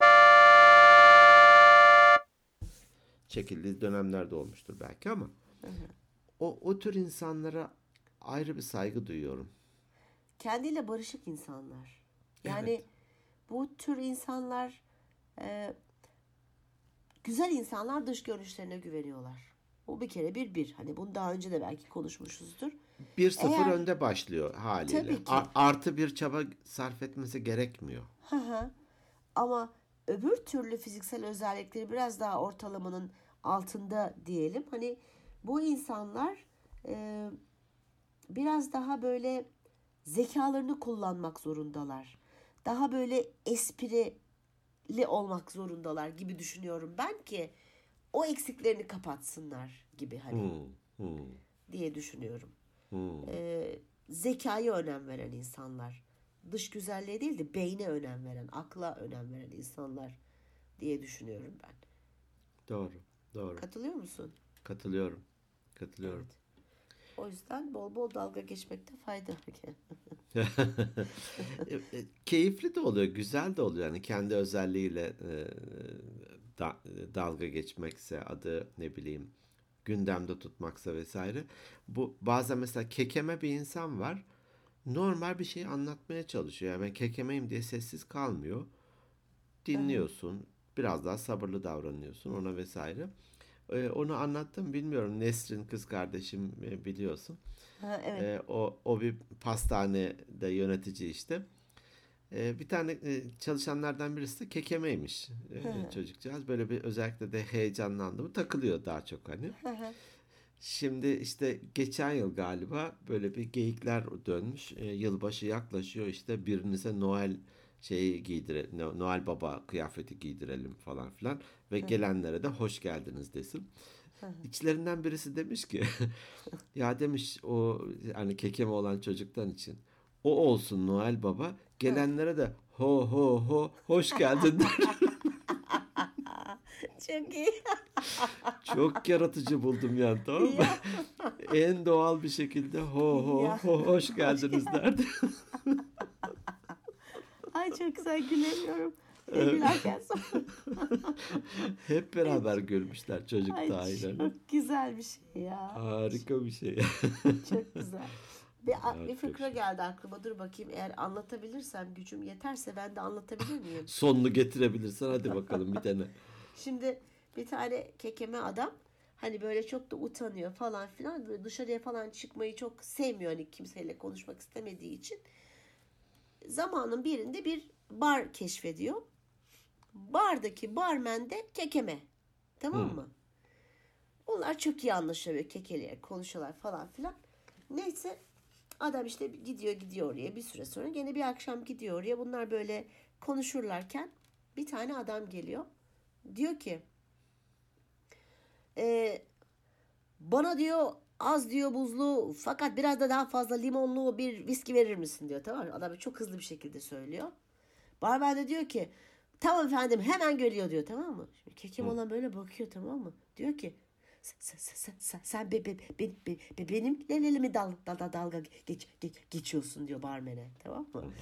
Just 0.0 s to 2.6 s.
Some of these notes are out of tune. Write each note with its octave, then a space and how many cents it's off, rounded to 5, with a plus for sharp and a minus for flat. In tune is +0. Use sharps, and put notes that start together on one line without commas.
D5 -5 F5 +0